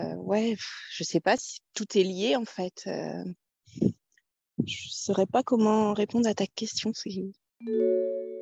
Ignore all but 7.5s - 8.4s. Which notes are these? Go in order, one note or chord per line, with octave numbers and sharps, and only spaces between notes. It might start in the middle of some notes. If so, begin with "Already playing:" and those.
A#3
A4
F#4
C#5